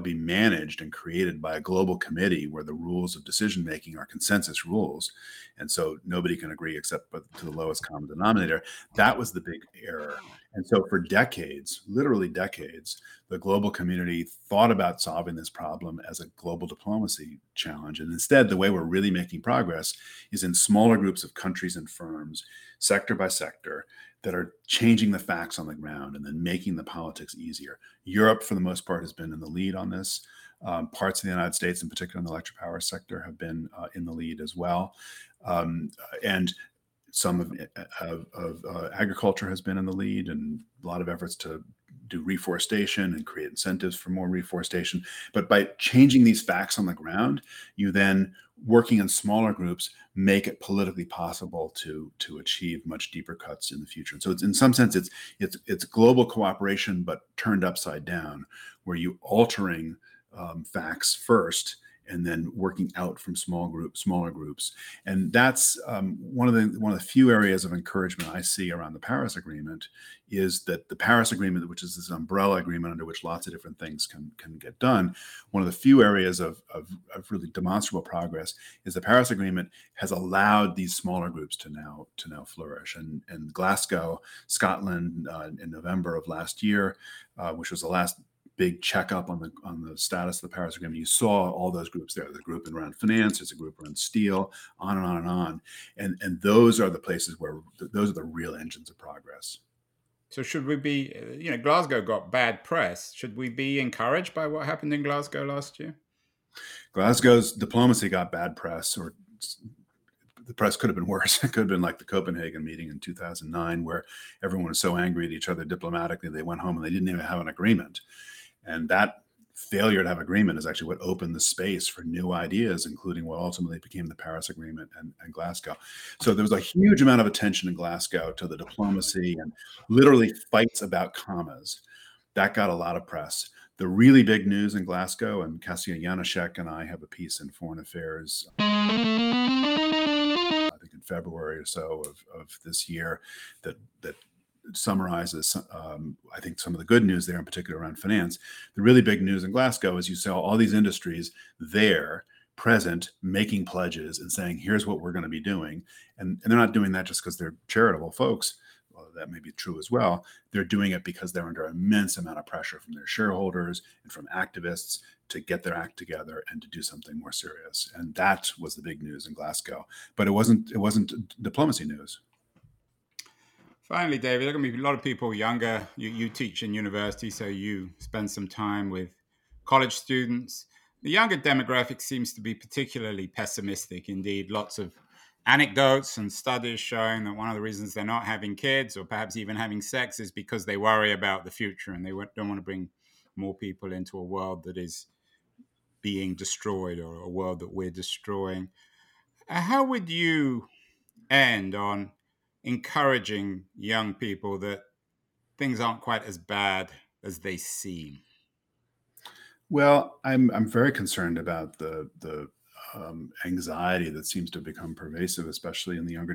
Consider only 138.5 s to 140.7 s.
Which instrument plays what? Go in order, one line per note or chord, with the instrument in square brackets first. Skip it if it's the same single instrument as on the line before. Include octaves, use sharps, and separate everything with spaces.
[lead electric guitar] G#3
A3
A#3
A3
A#3
B3
C4
D4
D#4
D#4
D4
F4
D#4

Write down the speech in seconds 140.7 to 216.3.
I think in February or so of, of this year, that that summarizes, um, I think, some of the good news there, in particular around finance. The really big news in Glasgow is you saw all these industries there present making pledges and saying, here's what we're going to be doing. And, and they're not doing that just because they're charitable folks. Well, that may be true as well. They're doing it because they're under immense amount of pressure from their shareholders and from activists to get their act together and to do something more serious. And that was the big news in Glasgow. But it wasn't it wasn't diplomacy news. Finally, David, there are going to be a lot of people younger. You, you teach in university, so you spend some time with college students. The younger demographic seems to be particularly pessimistic. Indeed, lots of anecdotes and studies showing that one of the reasons they're not having kids or perhaps even having sex is because they worry about the future and they don't want to bring more people into a world that is being destroyed or a world that we're destroying. Uh, how would you end on encouraging young people that things aren't quite as bad as they seem? Well, I'm I'm very concerned about the the um, anxiety that seems to become pervasive, especially in the younger